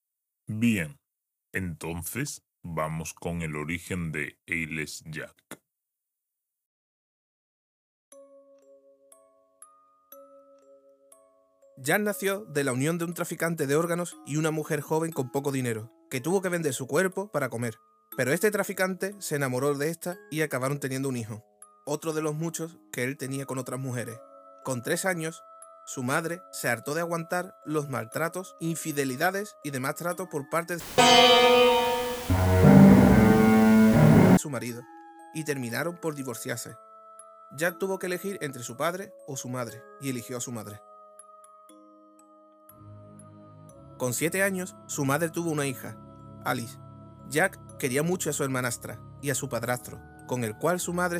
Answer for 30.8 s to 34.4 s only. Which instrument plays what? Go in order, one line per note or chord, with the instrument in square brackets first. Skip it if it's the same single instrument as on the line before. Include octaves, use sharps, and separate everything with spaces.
[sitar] A#3 B3
[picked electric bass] F#2
D3 G3 B3 C4
C2 G#2 B2
A2
A#2 D#3
G#2 C3 F#3